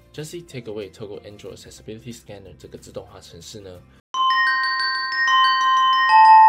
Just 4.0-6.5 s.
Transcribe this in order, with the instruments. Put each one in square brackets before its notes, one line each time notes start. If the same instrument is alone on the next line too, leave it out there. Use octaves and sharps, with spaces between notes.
[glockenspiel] C6
A#6
G6
G6
G6
G6
A#6
C6
G6
C6
C6
A#6
A5
A5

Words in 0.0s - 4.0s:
Just Takeaway 透过 Android Accessibility Scanner 这个自动化程式呢，